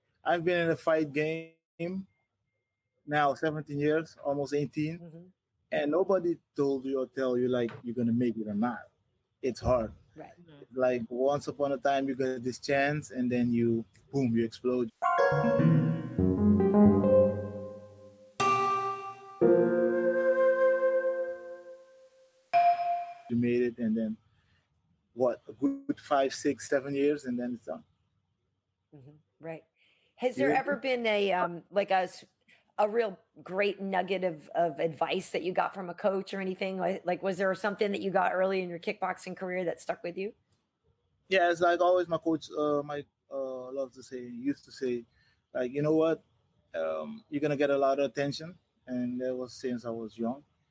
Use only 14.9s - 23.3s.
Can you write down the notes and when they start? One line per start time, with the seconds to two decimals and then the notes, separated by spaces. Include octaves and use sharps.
15.02 F5 F#5 C6 C#6 F6
15.18 A#4 B4 C#5 G#6
15.32 D3
15.44 A#3
15.58 B2 D#3 E3 B3 C4
16.19 F#2
16.38 G#3
16.60 G4
16.74 G#3
16.85 G2
17.04 C5
18.40 G4
19.41 F3 A#3 C5
22.53 F5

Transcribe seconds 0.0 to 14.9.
I've been in a fight game now 17 years, almost 18, mm-hmm. and nobody told you or tell you like you're gonna make it or not. It's hard. Right. Like once upon a time, you got this chance, and then you boom, you explode,